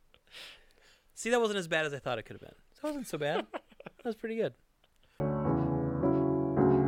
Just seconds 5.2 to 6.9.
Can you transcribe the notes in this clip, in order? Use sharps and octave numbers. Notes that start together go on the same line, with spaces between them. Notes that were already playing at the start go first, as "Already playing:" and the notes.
Already playing: D2 D3 A3 C#4
E2 C#3 E3
C#3 F#3 C#4 E4
D2 C#3 F#3